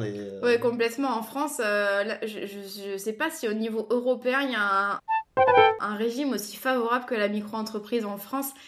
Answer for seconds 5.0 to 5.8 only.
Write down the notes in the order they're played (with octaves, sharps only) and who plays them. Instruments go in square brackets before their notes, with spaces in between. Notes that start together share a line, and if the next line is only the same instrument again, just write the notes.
[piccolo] A5
[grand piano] C5 [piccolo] G5
[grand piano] B4 [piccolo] A5
[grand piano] A4 [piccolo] G5